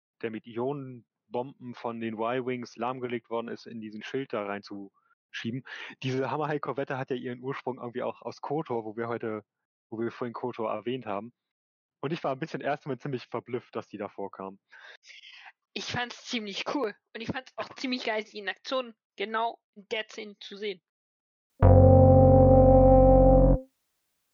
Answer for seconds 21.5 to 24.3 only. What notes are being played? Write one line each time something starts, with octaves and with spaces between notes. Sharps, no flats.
F#1 C4